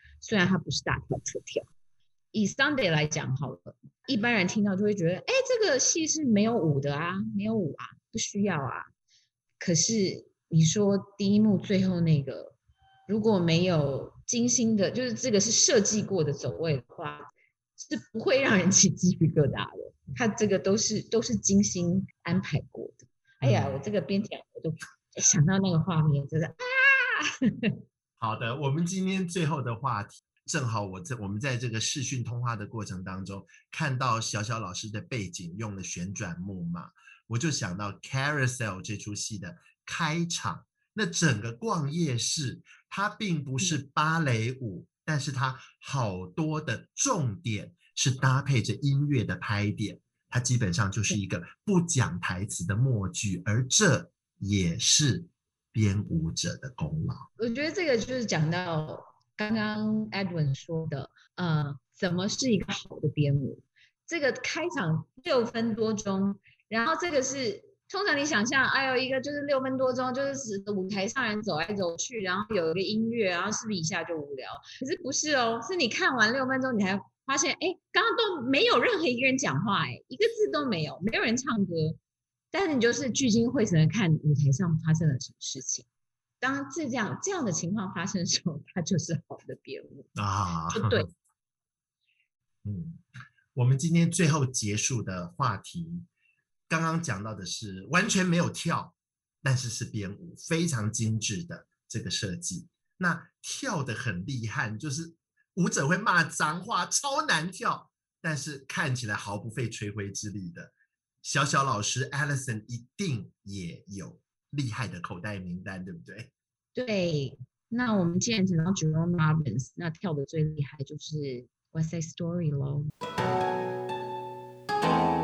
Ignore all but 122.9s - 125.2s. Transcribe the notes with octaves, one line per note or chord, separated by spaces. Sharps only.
B4 E5
B2 F#3 A4
G#5
A5
G#4
E2 A3 B3 C4 D#5 A5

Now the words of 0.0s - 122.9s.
虽然它不是大跳特跳。以 Sunday 来讲好了，一般人听到就会觉得，哎，这个戏是没有舞的啊，没有舞啊，不需要啊。可是你说第一幕最后那个，如果没有精心的，就是这个是设计过的走位的话，是不会让人起鸡皮疙瘩的。他这个都是都是精心安排过的。哎呀，我这个边讲我都。想到那个画面，就是啊。好的，我们今天最后的话题，正好我在我们在这个视讯通话的过程当中，看到小小老师的背景用了旋转木马，我就想到《Carousel》这出戏的 开场，那整个逛夜市，它并不是芭蕾舞，嗯、但是它好多的重点是搭配着音乐的拍点，它基本上就是一个不讲台词的默剧，而这也是。编舞者的功劳，我觉得这个就是讲到 刚刚 Edwin 说的，呃，怎么是一个好的编舞？这个开场六分多钟，然后这个是通常你想象，哎呦，一个就是六分多钟，就是舞台上人走来走去，然后有一个音乐，然后是不是一下就无聊？可是不是哦，是你看完六分钟，你还发现，哎，刚刚都没有任何一个人讲话，哎，一个字都没有，没有人唱歌。但是你就是聚精会神的看舞台上发生了什么事情，当这样这样的情况发生的时候，它就是好的编舞啊，就对。嗯，我们今天最后结束的话题，刚刚讲到的是完全没有跳，但是是编舞，非常精致的这个设计。那跳的很厉害，就是舞者会骂脏话，超难跳，但是看起来毫不费吹灰之力的。小小老师 Alison 一定也有 厉害的口袋名单，对不对？对，那我们既然讲到 Jerome Robbins，那跳的最厉害就是 West Side Story 喽。